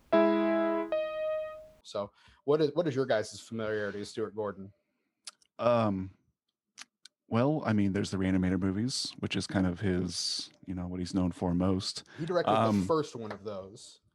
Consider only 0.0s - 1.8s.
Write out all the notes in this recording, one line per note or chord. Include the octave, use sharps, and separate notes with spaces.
G#3 E4 E5
D#5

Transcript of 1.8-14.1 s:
So, what is what is your guys' familiarity with Stuart Gordon? Um, well, I mean, there's the Reanimator movies, which is kind of his, you know, what he's known for most. He directed um, the first one of those.